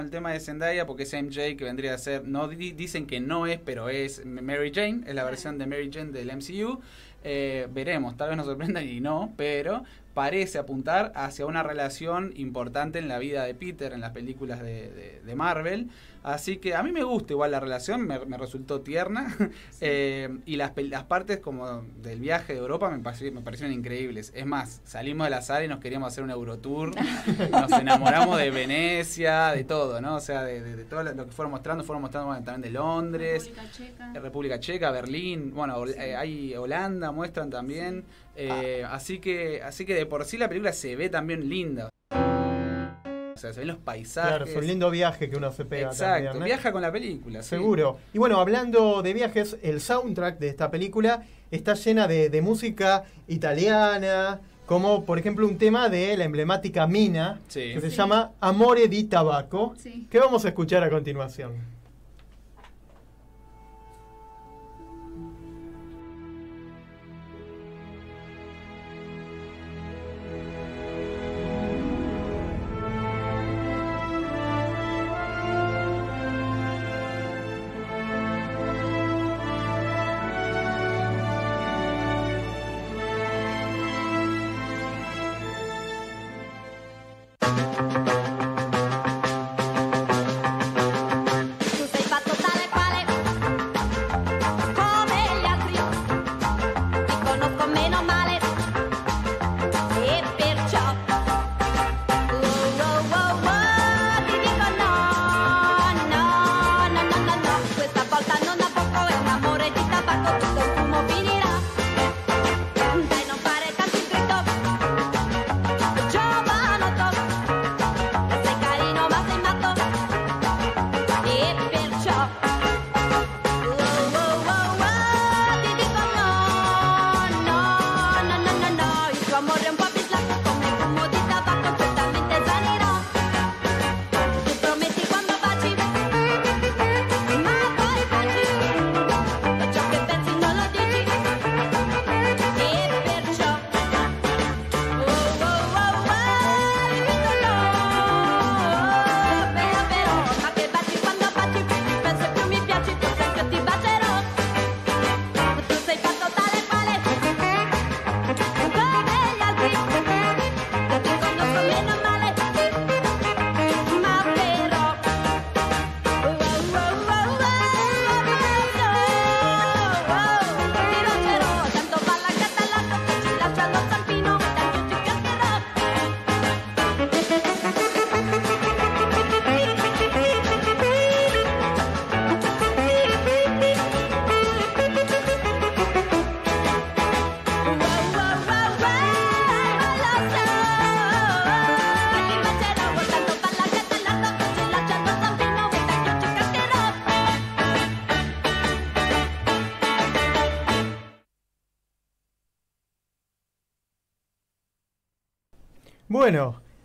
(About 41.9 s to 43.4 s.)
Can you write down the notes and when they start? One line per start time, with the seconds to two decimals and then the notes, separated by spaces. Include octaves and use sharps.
42.11 F2 C3 E3 C4 C#4
43.05 C#4